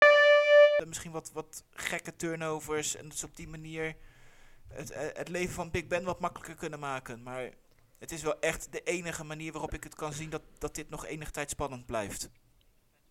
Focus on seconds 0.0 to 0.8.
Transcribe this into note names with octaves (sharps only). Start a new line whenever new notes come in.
D5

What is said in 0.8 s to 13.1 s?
En misschien wat, wat gekke turnovers. En dat op die manier het, eh, het leven van Big Ben wat makkelijker kunnen maken. Maar het is wel echt de enige manier waarop ik het kan zien dat, dat dit nog enige tijd spannend blijft.